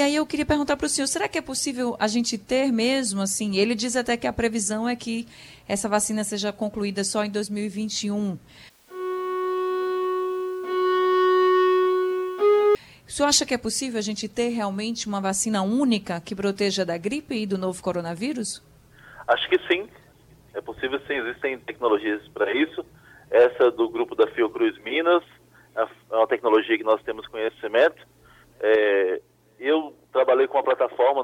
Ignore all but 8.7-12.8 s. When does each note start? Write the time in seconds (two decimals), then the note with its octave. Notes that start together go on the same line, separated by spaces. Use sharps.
8.91 F#4
10.65 F#4
12.39 G#4